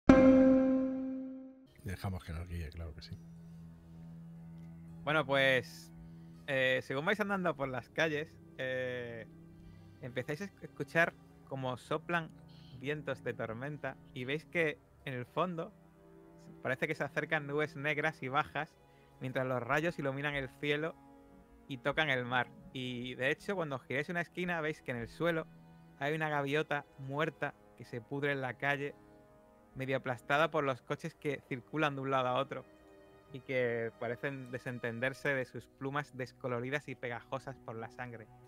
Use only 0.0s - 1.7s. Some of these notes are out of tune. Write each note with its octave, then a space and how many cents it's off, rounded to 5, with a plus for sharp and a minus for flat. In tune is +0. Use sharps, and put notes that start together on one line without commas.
C4 +5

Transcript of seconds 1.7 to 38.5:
dejamos que nos guíe, claro que sí. Bueno, pues eh, según vais andando por las calles, eh, empezáis a esc- escuchar como soplan vientos de tormenta y veis que en el fondo parece que se acercan nubes negras y bajas mientras los rayos iluminan el cielo y tocan el mar. Y de hecho, cuando giráis una esquina veis que en el suelo hay una gaviota muerta que se pudre en la calle, medio aplastada por los coches que circulan de un lado a otro y que parecen desentenderse de sus plumas descoloridas y pegajosas por la sangre